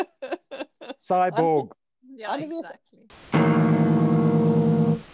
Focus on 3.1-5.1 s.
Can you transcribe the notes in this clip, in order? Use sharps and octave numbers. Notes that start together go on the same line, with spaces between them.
A2 D#3 E3 F#3 A#3